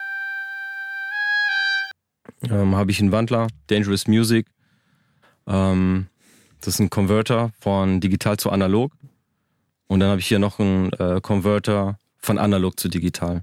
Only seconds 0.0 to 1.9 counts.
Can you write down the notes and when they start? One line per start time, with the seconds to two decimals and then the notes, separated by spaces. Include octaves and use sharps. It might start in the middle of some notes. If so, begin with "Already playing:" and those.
Already playing: G5
1.12 G#5
1.48 G5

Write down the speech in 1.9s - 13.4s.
ähm, habe ich einen Wandler, Dangerous Music. Ähm, das ist ein Converter von digital zu analog Und dann habe ich hier noch einen äh, Converter von analog zu digital.